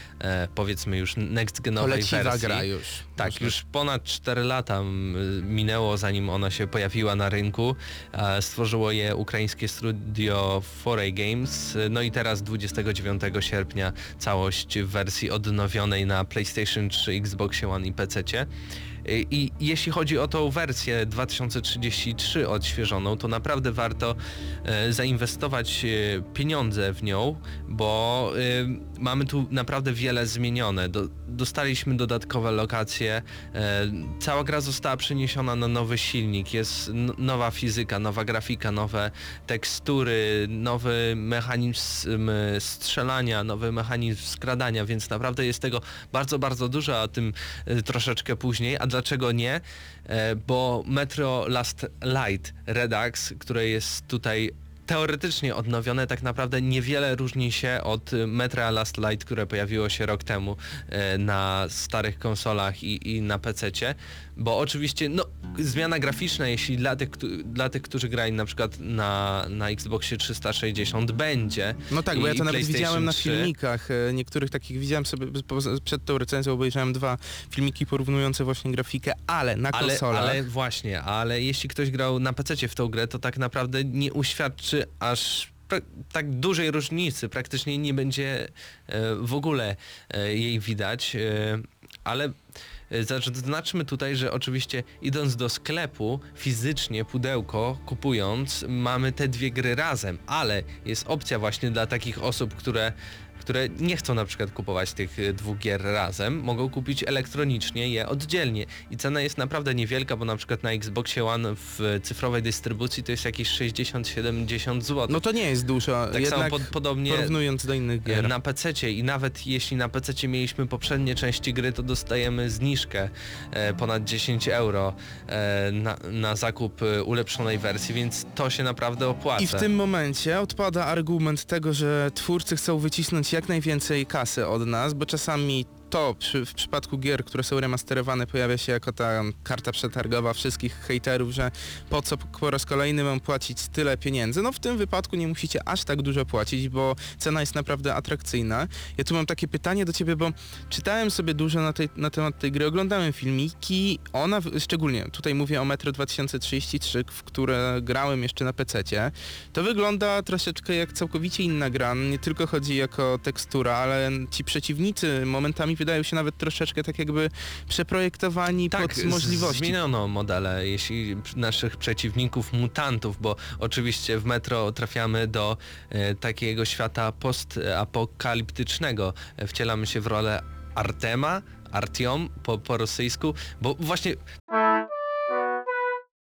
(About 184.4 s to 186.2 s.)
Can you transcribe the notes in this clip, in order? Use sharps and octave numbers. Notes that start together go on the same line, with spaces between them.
A3 E4
D5
B3 F#4
B4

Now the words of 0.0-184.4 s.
e, powiedzmy już next genowej leciwa wersji. gra już. Tak, Można- już ponad 4 lata minęło zanim ona się pojawiła na rynku. Stworzyło je ukraińskie studio Foray Games. No i teraz 29 sierpnia całość w wersji odnowionej na PlayStation 3, Xbox One i PC. I jeśli chodzi o tą wersję 2033 odświeżoną, to naprawdę warto e, zainwestować e, pieniądze w nią, bo e, mamy tu naprawdę wiele zmienione. Do, dostaliśmy dodatkowe lokacje, e, cała gra została przeniesiona na nowy silnik, jest nowa fizyka, nowa grafika, nowe tekstury, nowy mechanizm e, strzelania, nowy mechanizm skradania, więc naprawdę jest tego bardzo, bardzo dużo, a o tym e, troszeczkę później. A dlaczego nie? E, Bo Metro Last Light Redux, które jest tutaj teoretycznie odnowione, tak naprawdę niewiele różni się od y, Metra Last Light, które pojawiło się rok temu e, na starych konsolach i, i na PC-cie, bo oczywiście no, zmiana graficzna, jeśli dla tych, dla tych, którzy grali na przykład na, na Xboxie 360 będzie. No tak, bo ja to nawet widziałem na 3. filmikach. e, Niektórych takich widziałem sobie przed tą recenzją obejrzałem dwa filmiki porównujące właśnie grafikę, ale na Ale, konsolach. ale właśnie, ale jeśli ktoś grał na PC w tą grę, to tak naprawdę nie uświadczy aż pra- tak dużej różnicy, praktycznie nie będzie e, w ogóle e, jej widać, e, ale e, Zaznaczmy tutaj, że oczywiście idąc do sklepu fizycznie pudełko kupując mamy te dwie gry razem, ale jest opcja właśnie dla takich osób, które które nie chcą na przykład kupować tych y, dwóch gier razem, mogą kupić elektronicznie je oddzielnie. I cena jest naprawdę niewielka, bo na przykład na Xboxie One w cyfrowej dystrybucji to jest jakieś 60-70 zł. No to nie jest dużo, tak jednak samo pod, podobnie porównując do innych gier. na PC i nawet jeśli na PC mieliśmy poprzednie części gry, to dostajemy zniżkę e, ponad 10 euro e, na, na zakup e, ulepszonej wersji, więc to się naprawdę opłaca. I w tym momencie odpada argument tego, że twórcy chcą wycisnąć jak najwięcej kasy od nas, bo czasami to przy, w przypadku gier, które są remasterowane pojawia się jako ta karta przetargowa wszystkich hejterów, że po co po raz kolejny mam płacić tyle pieniędzy. No w tym wypadku nie musicie aż tak dużo płacić, bo cena jest naprawdę atrakcyjna. Ja tu mam takie pytanie do ciebie, bo czytałem sobie dużo na, tej, na temat tej gry, oglądałem filmiki, ona, szczególnie tutaj mówię o Metro 2033, w które grałem jeszcze na PC-cie, to wygląda troszeczkę jak całkowicie inna gra. Nie tylko chodzi jako tekstura, ale ci przeciwnicy momentami wydają się nawet troszeczkę tak jakby przeprojektowani tak, pod możliwości. zmieniono modele, jeśli naszych przeciwników, mutantów, bo oczywiście w Metro trafiamy do e, takiego świata postapokaliptycznego. E, Wcielamy się w rolę Artema, Artiom po, po rosyjsku, bo właśnie,